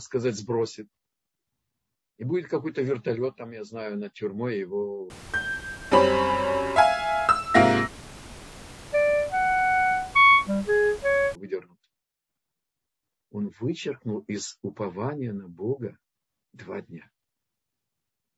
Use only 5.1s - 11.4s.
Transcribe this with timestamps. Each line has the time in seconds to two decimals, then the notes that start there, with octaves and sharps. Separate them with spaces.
5.34 G6
5.92 F#2 G3 C4 C#4 B5
6.76 E5 F5 G#5
7.29 E6
7.54 G#2 C3 A#3 F4 E5 A#6
8.94 D5
9.32 F#5
10.16 C#6
10.48 G3
10.67 G#4
11.04 C#5